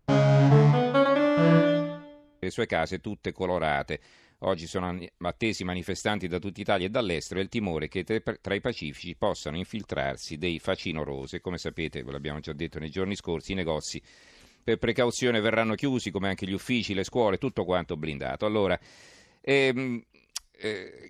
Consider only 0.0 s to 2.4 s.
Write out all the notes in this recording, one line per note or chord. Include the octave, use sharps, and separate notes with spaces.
C#3 G#3
D3 A3
B3
C#4
C#4
D4
E3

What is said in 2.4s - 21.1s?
le sue case tutte colorate. Oggi sono attesi manifestanti da tutta Italia e dall'estero e il timore che tra i pacifici possano infiltrarsi dei facinorosi. Come sapete, ve l'abbiamo già detto nei giorni scorsi, i negozi per precauzione verranno chiusi, come anche gli uffici, le scuole, tutto quanto blindato. Allora, ehm, eh,